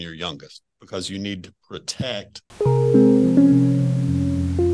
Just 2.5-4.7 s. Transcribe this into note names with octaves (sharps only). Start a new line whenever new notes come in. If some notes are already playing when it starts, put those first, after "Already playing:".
G#4
C3 A#4
G#3 C4
F3
C#4
C3
C3
F2
F2
F4